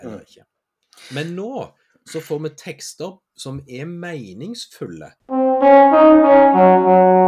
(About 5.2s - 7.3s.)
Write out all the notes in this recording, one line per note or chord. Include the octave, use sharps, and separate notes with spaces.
C4
C#4
D#4
C#4
F#3
F#3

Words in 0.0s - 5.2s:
eller ikke. Men nå så får vi tekster som er meningsfulle